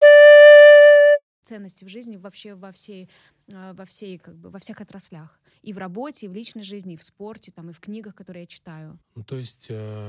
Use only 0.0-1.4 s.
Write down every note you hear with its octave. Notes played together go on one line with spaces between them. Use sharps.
D5